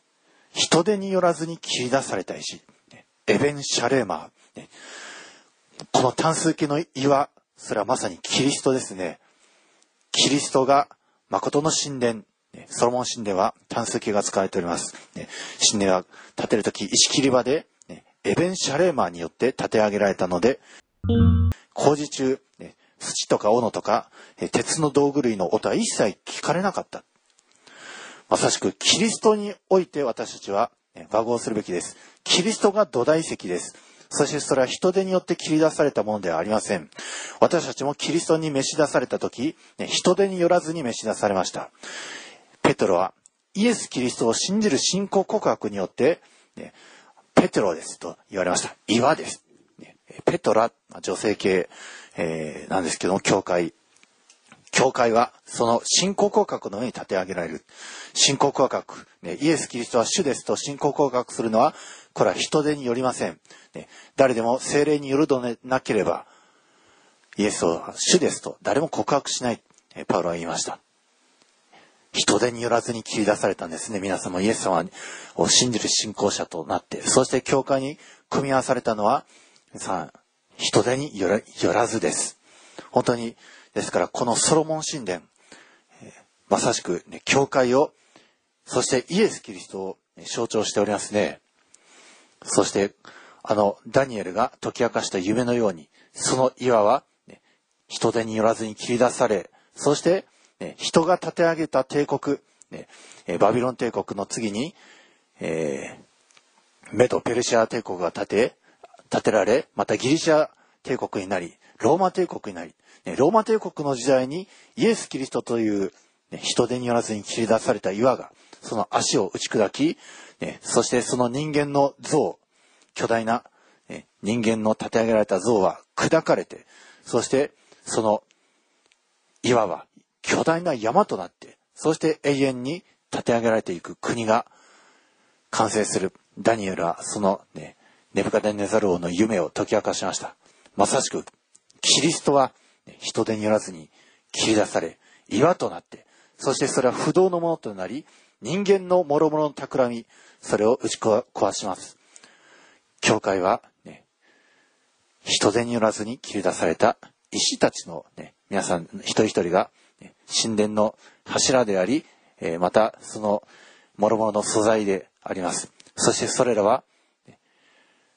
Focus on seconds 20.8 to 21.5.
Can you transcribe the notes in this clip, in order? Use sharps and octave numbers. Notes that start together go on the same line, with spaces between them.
F#2
A#3
G#2
F2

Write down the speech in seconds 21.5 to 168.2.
工事中、土とか斧とか、鉄の道具類の音は一切聞かれなかった。まさしくキリストにおいて私たちは、和合するべきです。キリストが土台石です。そしてそれは人手によって切り出されたものではありません。私たちもキリストに召し出された時、人手によらずに召し出されました。ペトロはイエス・キリストを信じる信仰告白によって、ね、ペテロですと言われました。岩です。ねペトラ、女性系、えー、なんですけども、教会。教会は、その信仰告白の上に立て上げられる。信仰告白。ね、イエス・キリストは主ですと信仰告白するのは、これは人手によりません。ね、誰でも精霊によるとなければ、イエスは主ですと誰も告白しない。パウロは言いました。人手によらずに切り出されたんですね。皆様、イエス様を信じる信仰者となって、そして教会に組み合わされたのは、さあ、人手によらずです。本当に、ですからこのソロモン神殿、まさしく、ね、教会を、そしてイエス・キリストを、象徴しておりますね。そして、あの、ダニエルが解き明かした夢のように、その岩は、ね、人手によらずに切り出され、そして、ね、人が建て上げた帝国、ね、バビロン帝国の次に、えー、メド・ペルシア帝国が建て、建てられ、またギリシャ帝国になり、ローマ帝国になり、ローマ帝国の時代にイエス・キリストという、ね人手によらずに切り出された岩が、その足を打ち砕き、そしてその人間の像、巨大な人間の立て上げられた像は砕かれて、そしてその岩は巨大な山となって、そして永遠に立て上げられていく国が完成する。ダニエルはそのね、ネブカデネザル王の夢を解き明かしました。まさしく、キリストは人手によらずに切り出され、岩となって、そしてそれは不動のものとなり、人間の諸々の企み、それを打ち壊します。教会は、ね、人手によらずに切り出された石たちの、ね、皆さん一人一人が、神殿の柱であり、またその諸々の素材であります。そしてそれらは